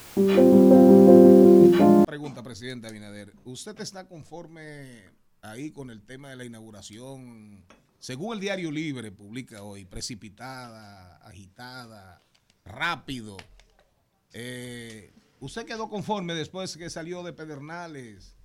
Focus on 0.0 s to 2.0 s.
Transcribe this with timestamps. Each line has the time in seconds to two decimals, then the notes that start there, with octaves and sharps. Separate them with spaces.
0.17 G3
0.34 C4 F4
0.52 G3
0.71 C4 F4
0.89 G3
1.07 C4 F4
1.25 G3
1.43 C4 F4
1.61 F3
1.79 G#3 D4 F4